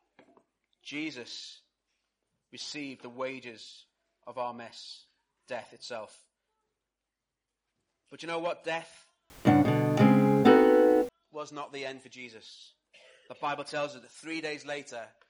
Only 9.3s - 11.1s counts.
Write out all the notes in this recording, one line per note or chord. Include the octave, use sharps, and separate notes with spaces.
G2 C#3 D4 F#5
B2 D3
C#3 G#3 C4
B3 C4 D#4 F#4 A4 B4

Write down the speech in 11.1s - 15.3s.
was not the end for Jesus. The Bible tells us that three days later,